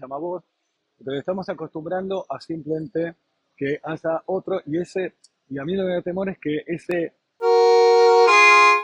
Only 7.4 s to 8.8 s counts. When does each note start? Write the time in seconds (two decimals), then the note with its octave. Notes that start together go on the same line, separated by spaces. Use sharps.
7.42 F#4 A#4
8.27 F4 G#4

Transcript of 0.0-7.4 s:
llama a vos. Entonces estamos acostumbrando a simplemente que haya otro y ese, y a mí lo que me da temor es que ese